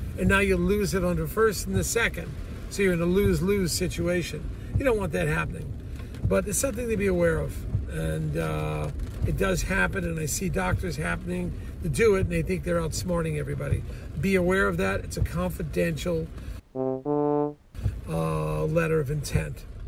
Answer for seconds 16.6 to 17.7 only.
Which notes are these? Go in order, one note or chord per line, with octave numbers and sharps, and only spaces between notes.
C3
D3